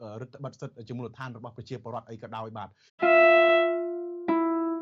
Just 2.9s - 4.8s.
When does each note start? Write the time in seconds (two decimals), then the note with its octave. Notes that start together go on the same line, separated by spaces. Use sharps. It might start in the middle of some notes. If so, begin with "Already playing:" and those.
3.02 F4 E5
4.28 E4